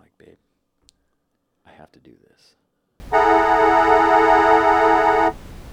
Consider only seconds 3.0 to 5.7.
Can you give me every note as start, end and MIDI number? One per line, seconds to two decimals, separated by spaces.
3.13 5.28 64
3.13 5.28 68
3.13 5.28 69
3.13 5.28 78
3.13 5.28 82